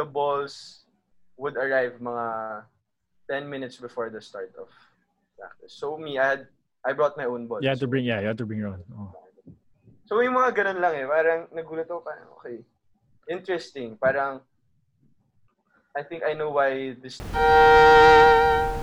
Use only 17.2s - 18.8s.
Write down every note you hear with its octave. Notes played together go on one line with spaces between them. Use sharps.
A#4 G5